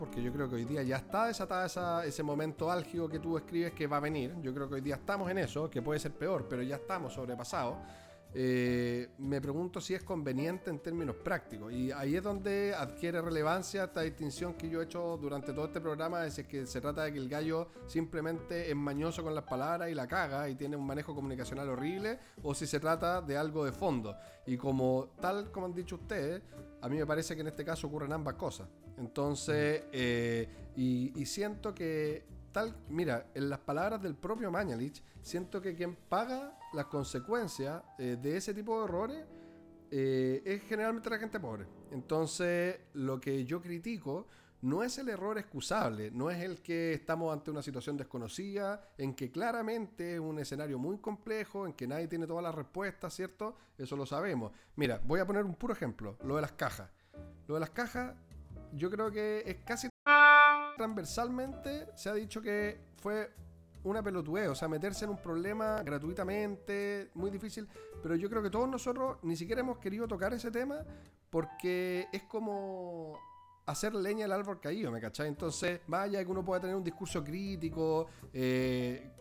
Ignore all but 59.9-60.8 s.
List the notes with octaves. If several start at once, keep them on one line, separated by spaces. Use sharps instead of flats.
D4